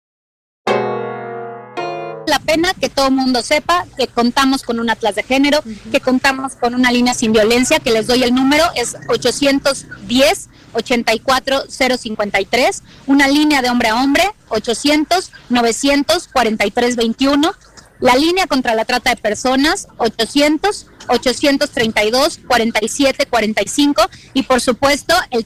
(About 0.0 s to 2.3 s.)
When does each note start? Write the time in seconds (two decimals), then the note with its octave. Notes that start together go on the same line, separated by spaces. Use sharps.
0.67 B2 G#3 A#3 F#4 G4 A#4 C5 C#5
1.77 A2 D#3 F4 A#4